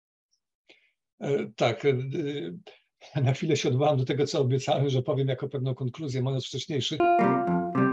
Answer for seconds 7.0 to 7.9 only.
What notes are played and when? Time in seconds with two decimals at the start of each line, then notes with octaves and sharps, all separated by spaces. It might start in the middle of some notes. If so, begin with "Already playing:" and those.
Already playing: F4
7.19 C3 G3 A#3
7.47 F2
7.75 C3 G3